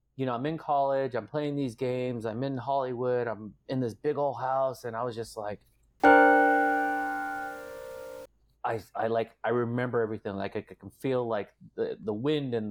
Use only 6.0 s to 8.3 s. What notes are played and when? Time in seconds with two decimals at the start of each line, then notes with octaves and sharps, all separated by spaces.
6.04 D4 A#4 C5 G5 F#6